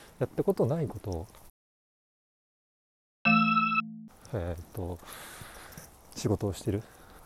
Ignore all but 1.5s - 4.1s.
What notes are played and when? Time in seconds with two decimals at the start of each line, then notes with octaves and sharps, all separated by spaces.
3.25 E3 A3 F5 E6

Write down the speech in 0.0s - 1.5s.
やったことないことを、